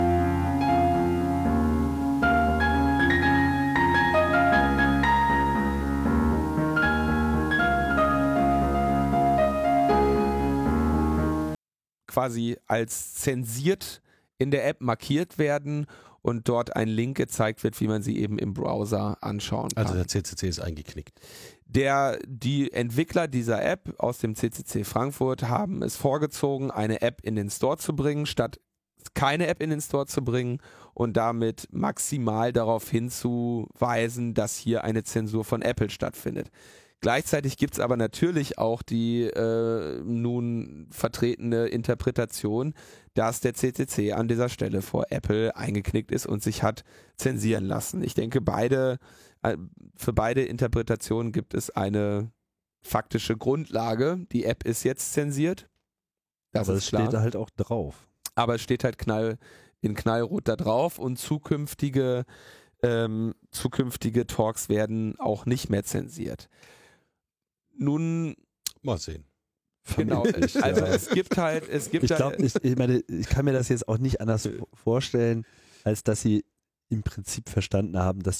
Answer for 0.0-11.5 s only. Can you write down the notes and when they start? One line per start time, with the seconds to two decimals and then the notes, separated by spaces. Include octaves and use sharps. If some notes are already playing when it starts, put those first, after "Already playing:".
Already playing: F2 F5
0.17 C#3
0.43 C#3
0.61 G#5
0.68 F2 F5
0.94 F2
1.20 C#3
1.45 D#2
1.71 C#3
1.96 C#3
2.22 D#2 F5 F6
2.48 D#2
2.60 G#5 G#6
2.73 C#3
2.99 F2 G#6
3.10 A#6
3.22 C#3 G#5 G#6
3.50 C#3
3.75 F2 A#5 A#6
3.94 G#5 G#6
4.01 F2
4.14 D#5 D#6
4.27 C#3
4.33 F5 F6
4.52 C#2 G#5 G#6
4.78 C#3 G#5 G#6
5.03 C#3 A#5 A#6
5.29 C#2
5.55 C#2
5.81 C#3
6.05 D#2
6.32 D#3
6.57 D#3
6.76 F6
6.82 D#2 G#5 G#6
7.08 D#2
7.34 D#3
7.51 G#6
7.59 C#2 F5 F6
7.85 C#3
7.90 F6
7.97 D#5 D#6
8.10 C#3
8.36 C#2 F5
8.61 C#2
8.74 F5
8.87 C#3
9.13 C#2 F5
9.38 C#3 D#5
9.63 C#3 F5
9.89 C#2 G#4 G#5
10.15 C#2
10.40 C#3
10.66 D#2
10.92 D#3
11.18 D#3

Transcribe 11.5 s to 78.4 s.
quasi als zensiert in der App markiert werden und dort ein Link gezeigt wird, wie man sie eben im Browser anschauen kann. Also der CCC ist eingeknickt. Der, die Entwickler dieser App aus dem CCC Frankfurt haben es vorgezogen, eine App in den Store zu bringen, statt keine App in den Store zu bringen und damit maximal darauf hinzuweisen, dass hier eine Zensur von Apple stattfindet. Gleichzeitig gibt's aber natürlich auch die äh, nun vertretene Interpretation, dass der CCC an dieser Stelle vor Apple eingeknickt ist und sich hat zensieren lassen. Ich denke, beide äh, für beide Interpretationen gibt es eine faktische Grundlage. Die App ist jetzt zensiert. Das Aber ist es klar. steht da halt auch drauf. aber es steht halt knall in knallrot da drauf und zukünftige ähm, zukünftige Talks werden auch nicht mehr zensiert. Nun Mal sehen. genau, also ja. es gibt halt es gibt Ich glaube, halt, ich, ich meine, ich kann mir das jetzt auch nicht anders vorstellen, als dass sie im Prinzip verstanden haben, dass